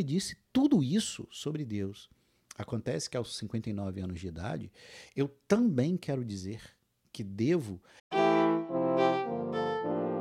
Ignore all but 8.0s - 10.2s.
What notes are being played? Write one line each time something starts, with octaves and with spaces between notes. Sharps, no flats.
E3 A3 E4 G4
C3 F3 C4 E4
G4
G2 D3 F3 A#3
A4
A2 F3 A#3 D4 G4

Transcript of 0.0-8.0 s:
disse tudo isso sobre Deus. Acontece que aos 59 anos de idade, eu também quero dizer que devo